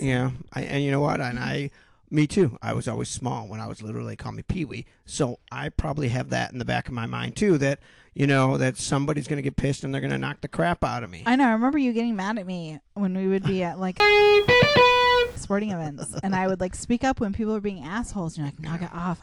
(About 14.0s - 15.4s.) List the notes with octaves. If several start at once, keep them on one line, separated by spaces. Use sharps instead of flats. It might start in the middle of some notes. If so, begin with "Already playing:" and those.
Already playing: G#4
B4
D5
B4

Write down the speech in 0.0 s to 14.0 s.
Yeah, I, and you know what? And I, me too. I was always small when I was little. They call me Pee Wee. So I probably have that in the back of my mind too. That you know that somebody's gonna get pissed and they're gonna knock the crap out of me. I know. I remember you getting mad at me when we would be at like